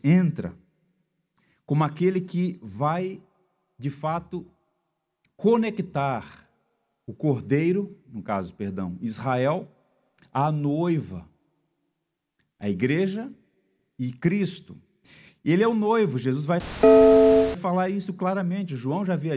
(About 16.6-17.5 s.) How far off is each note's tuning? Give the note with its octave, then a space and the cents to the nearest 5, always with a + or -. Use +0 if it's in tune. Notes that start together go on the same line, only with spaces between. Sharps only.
C4 +35 A4 +0 E5 +0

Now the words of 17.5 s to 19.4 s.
falar isso claramente. João já havia